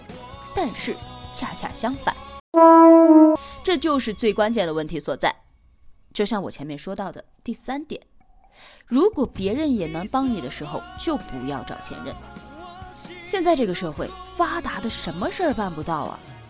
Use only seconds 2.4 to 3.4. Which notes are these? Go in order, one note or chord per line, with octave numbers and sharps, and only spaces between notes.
E4
D#4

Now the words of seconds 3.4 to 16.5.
这就是最关键的问题所在。就像我前面说到的第三点，如果别人也能帮你的时候，就不要找前任。现在这个社会发达的什么事儿办不到啊？